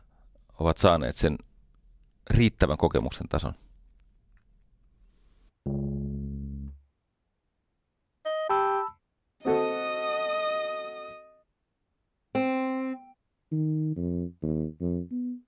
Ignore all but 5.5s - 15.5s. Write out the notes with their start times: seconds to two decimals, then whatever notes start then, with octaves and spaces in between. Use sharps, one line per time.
5.66 C#2
8.25 D#5
8.50 G4 A5 B5 E6
9.45 C4 F#4 A4 D#5 D#6
12.35 C4
13.52 D#3
13.96 F2
14.42 D#2
14.81 F2
15.11 B3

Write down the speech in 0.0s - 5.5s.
ovat saaneet sen riittävän kokemuksen tason.